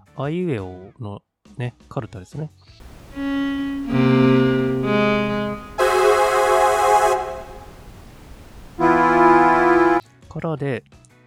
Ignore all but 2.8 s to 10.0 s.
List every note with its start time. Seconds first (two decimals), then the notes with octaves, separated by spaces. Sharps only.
3.14 C#4
3.86 C3 A#3
4.84 G#3
5.78 F#4 G#4 C5 E5 G#5
8.80 E3 B3 E4 F4